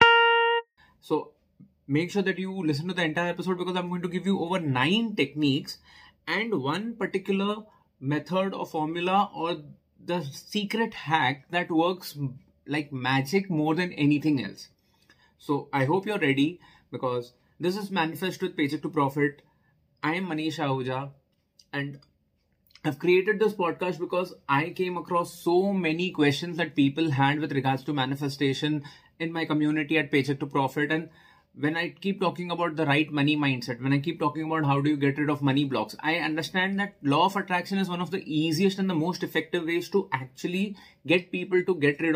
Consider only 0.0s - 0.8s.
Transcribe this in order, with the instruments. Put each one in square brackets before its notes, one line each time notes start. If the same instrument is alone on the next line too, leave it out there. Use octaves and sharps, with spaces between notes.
[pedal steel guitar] A#4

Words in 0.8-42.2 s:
So, make sure that you listen to the entire episode because I'm going to give you over nine techniques and one particular method or formula or the secret hack that works like magic more than anything else. So I hope you're ready because this is Manifest with Paycheck to Profit. I am Manish Ahuja and I've created this podcast because I came across so many questions that people had with regards to manifestation in my community at Paycheck to Profit and when I keep talking about the right money mindset, when I keep talking about how do you get rid of money blocks, I understand that law of attraction is one of the easiest and the most effective ways to actually get people to get rid